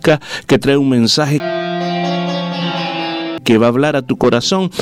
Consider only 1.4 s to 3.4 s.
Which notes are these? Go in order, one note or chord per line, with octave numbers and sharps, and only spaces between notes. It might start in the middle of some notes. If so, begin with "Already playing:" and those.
Already playing: E3 F3
C4
C#4
C#4
E3 C#4
F3
E3 C4
A#3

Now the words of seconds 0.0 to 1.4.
que trae un mensaje